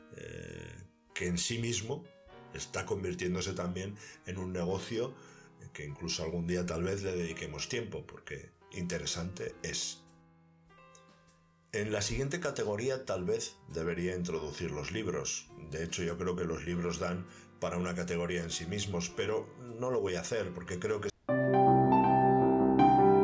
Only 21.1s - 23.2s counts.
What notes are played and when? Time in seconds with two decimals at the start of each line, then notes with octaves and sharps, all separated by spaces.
21.29 C3 D5
21.47 G3
21.54 G5
21.67 C2
21.85 C2
21.92 A5
22.04 C3 G5
22.23 G3
22.42 C2
22.60 C2
22.79 D3 G5
22.98 G3